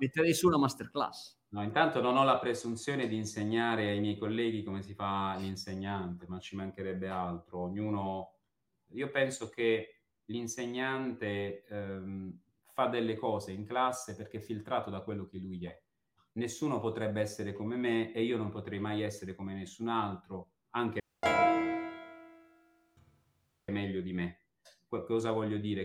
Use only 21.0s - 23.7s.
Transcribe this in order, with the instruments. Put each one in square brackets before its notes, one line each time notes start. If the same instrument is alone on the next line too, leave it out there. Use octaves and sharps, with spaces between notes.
[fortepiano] E4 F5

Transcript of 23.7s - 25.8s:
meglio di me. Cosa voglio dire?